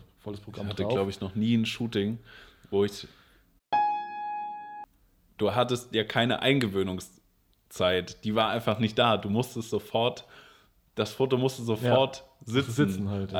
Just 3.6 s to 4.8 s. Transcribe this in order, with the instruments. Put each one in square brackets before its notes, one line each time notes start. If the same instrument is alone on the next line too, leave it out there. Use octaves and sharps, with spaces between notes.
[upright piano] G#5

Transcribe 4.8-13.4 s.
Du hattest ja keine Eingewöhnungszeit. Die war einfach nicht da. Du musstest sofort. Das Foto musste sofort sitzen, sitzen halt, ja.